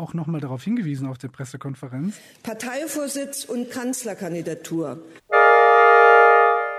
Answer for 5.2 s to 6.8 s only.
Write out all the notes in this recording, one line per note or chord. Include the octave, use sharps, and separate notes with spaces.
G#4 A#4 D5 D#5 F5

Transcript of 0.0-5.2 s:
auch nochmal darauf hingewiesen auf der Pressekonferenz. Parteivorsitz und Kanzlerkandidatur